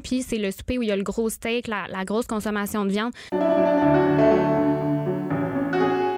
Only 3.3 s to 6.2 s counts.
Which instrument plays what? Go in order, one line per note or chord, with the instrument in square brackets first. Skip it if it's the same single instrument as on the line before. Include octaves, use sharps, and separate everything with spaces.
[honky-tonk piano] F#3 [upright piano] D4
[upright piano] E4
D4
[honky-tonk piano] F#3 [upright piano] E4
[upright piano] D4
D4
[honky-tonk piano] D2 [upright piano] E4
[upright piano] F#4
[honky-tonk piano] D2
[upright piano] A3
[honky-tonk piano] F#3 [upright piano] A3
[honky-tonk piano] D3
D3
F#3
A1
C#4
[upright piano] F#4
[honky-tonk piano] C#4 [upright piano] G#4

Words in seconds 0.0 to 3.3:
Puis, c'est le souper où il y a le gros steak, la, la grosse consommation de viande.